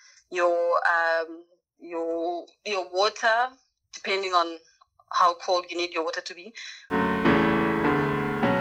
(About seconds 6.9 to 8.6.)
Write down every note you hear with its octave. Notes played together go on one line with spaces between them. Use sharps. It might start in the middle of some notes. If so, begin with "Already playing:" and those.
Already playing: F#1 F#2 D3 F#3 A3
E1 E2 C#3 E3 A3
E1 D2 D3 A3
B2 F#3 C#4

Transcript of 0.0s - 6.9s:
your um, your your water depending on how cold you need your water to be.